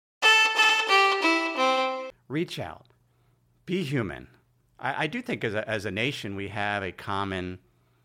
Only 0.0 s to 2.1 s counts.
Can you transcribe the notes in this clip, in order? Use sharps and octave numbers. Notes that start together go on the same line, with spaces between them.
A4
A4
G4
E4
C4